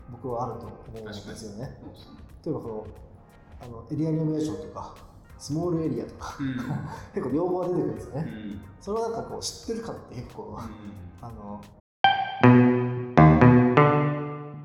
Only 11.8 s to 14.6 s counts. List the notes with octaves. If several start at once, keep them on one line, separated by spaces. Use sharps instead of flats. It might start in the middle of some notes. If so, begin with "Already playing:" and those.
G5
B2
D#2
B2
D3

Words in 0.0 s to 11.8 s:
僕はあると思うんですよね。例えばこのあのエリアリノベーションとかスモールエリアとかうん。結構両方が出てくるんですよね、うん。それはなんかこう知ってるかって結構、うん。あの